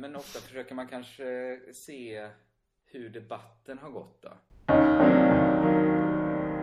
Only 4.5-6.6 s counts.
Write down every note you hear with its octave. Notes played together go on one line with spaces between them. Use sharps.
D#2 C#4 D#4
D#3 F#3 A#3 C4 D4
D#2
D#3 F#3 A#3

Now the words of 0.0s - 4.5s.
Men ofta försöker man kanske se hur debatten har gått då.